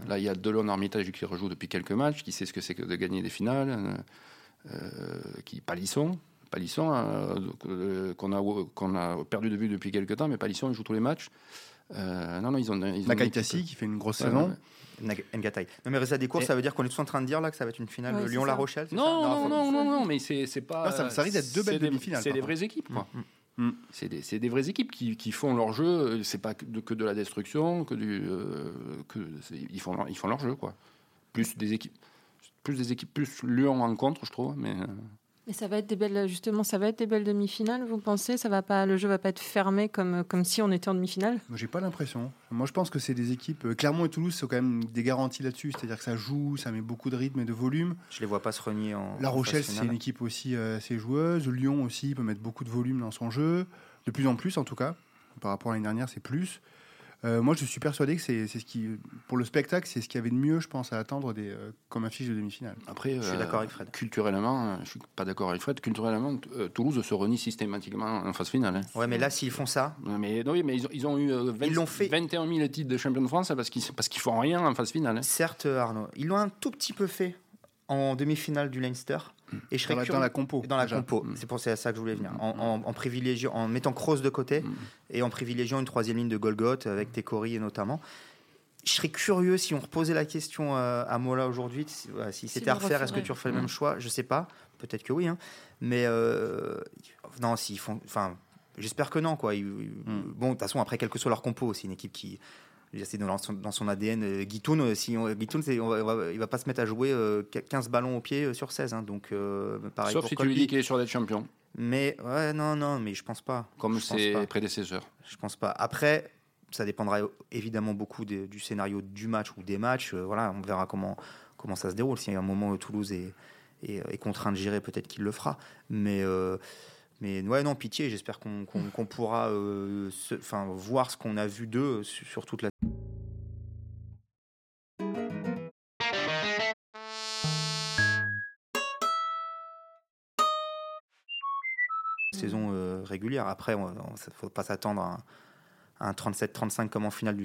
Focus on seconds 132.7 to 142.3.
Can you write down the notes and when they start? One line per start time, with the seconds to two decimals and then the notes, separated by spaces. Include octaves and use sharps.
132.82 A1 E2
134.99 G3 E4 G#4
135.14 A#3 D4 G#4 A#4 C5 E5
135.30 E3 G#3 D#4
135.44 F3 A#3 B3 A#4
135.56 E3
136.00 A#3
136.13 D3 G3
136.27 D#3
136.42 G#3
136.59 A3
136.95 A3
137.44 D#3
137.98 G#2 G#6
138.75 C#5
139.02 E5
140.39 D#5
141.29 F7
141.42 C#6
141.63 C7
141.77 B6
141.89 E6
142.03 E6
142.18 E7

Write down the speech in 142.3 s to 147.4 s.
saison euh, régulière. Après, il ne faut pas s'attendre à, un- à un 37-35 comme en finale du